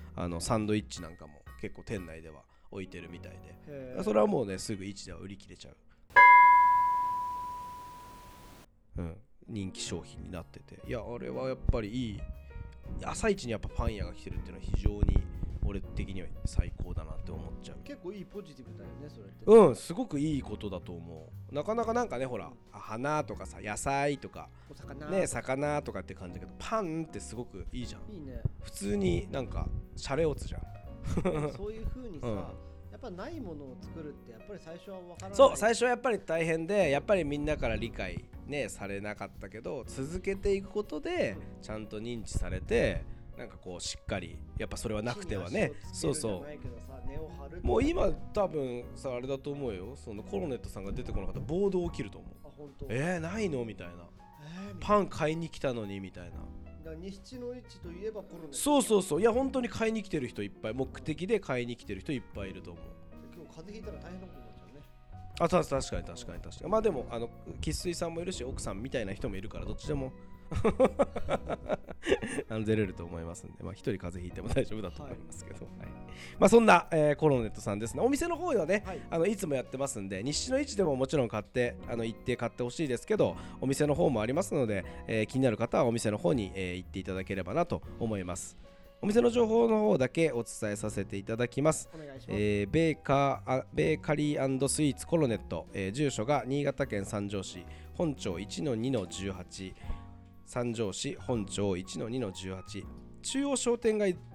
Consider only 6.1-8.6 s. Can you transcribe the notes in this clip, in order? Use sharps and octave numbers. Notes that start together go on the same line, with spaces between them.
B5 G#6 C7